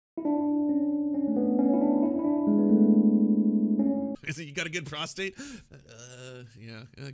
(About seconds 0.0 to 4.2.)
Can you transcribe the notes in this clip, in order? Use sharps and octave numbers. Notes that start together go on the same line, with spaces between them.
E4
D4
C#4
C#4
A3
B3
C#4
E4
D4
E4
E4
D4
G#3
B3
A3
C#4